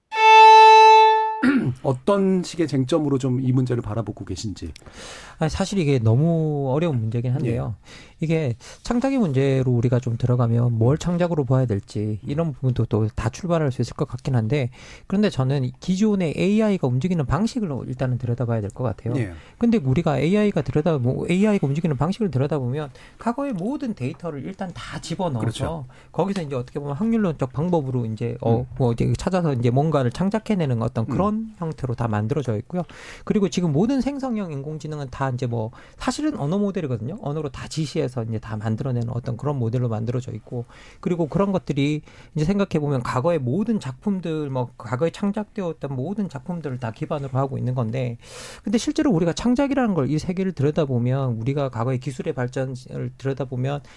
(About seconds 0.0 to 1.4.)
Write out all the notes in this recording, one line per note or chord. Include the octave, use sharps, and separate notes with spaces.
A4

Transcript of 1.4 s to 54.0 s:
어떤 식의 쟁점으로 좀 이 문제를 바라보고 계신지. 사실 이게 너무 어려운 문제긴 한데요. 예. 이게 창작의 문제로 우리가 좀 들어가면 뭘 창작으로 봐야 될지 이런 부분도 또 다 출발할 수 있을 것 같긴 한데 그런데 저는 기존의 AI가 움직이는 방식을 일단은 들여다봐야 될 것 같아요. 예. 근데 우리가 AI가 들여다 뭐 AI가 움직이는 방식을 들여다보면 과거의 모든 데이터를 일단 다 집어넣어서 그렇죠. 거기서 이제 어떻게 보면 확률론적 방법으로 이제 어뭐 음. 이제 찾 아서 이제 뭔가를 창작해내는 어떤 그런 음. 형태로 다 만들어져 있고요. 그리고 지금 모든 생성형 인공지능은 다 이제 뭐 사실은 언어 모델이거든요. 언어로 다 지시해서 이제 다 만들어내는 어떤 그런 모델로 만들어져 있고 그리고 그런 것들이 이제 생각해 보면 과거의 모든 작품들 뭐 과거에 창작되었던 모든 작품들을 다 기반으로 하고 있는 건데 근데 실제로 우리가 창작이라는 걸 이 세계를 들여다보면 우리가 과거의 기술의 발전을 들여다보면